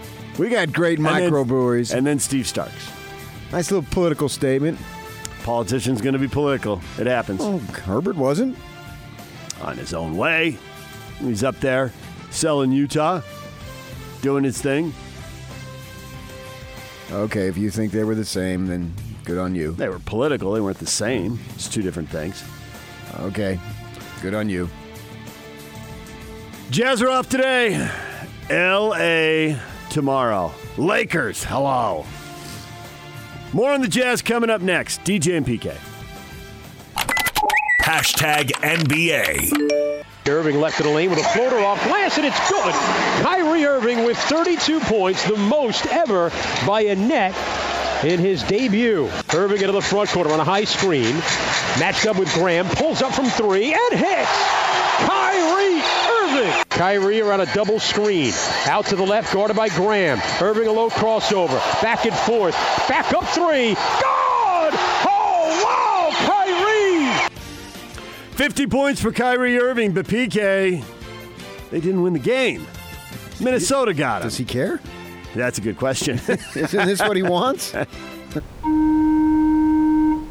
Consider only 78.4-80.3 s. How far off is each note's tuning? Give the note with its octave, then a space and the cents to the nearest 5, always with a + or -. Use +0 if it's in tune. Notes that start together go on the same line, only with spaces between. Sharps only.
D#4 -10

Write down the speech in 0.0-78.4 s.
we got great And microbreweries. And then Steve Starks. nice little political statement. Politician's going to be political. It happens. Oh, Herbert wasn't. On his own way. He's up there selling Utah, doing his thing. Okay, if you think they were the same, then good on you. They were political, they weren't the same. It's two different things. Okay, good on you. Jazz are off today. LA tomorrow. Lakers, hello. More on the Jazz coming up next. DJ and PK. Hashtag NBA. Irving left of the lane with a floater off glass, and it's good. Kyrie Irving with 32 points, the most ever by a net in his debut. Irving into the front corner on a high screen, matched up with Graham, pulls up from three and hits. Kyrie Irving. Kyrie around a double screen, out to the left, guarded by Graham. Irving a low crossover, back and forth, back up three. God! 50 points for Kyrie Irving, but PK, they didn't win the game. Minnesota got him. Does he care? That's a good question. Isn't this what he wants?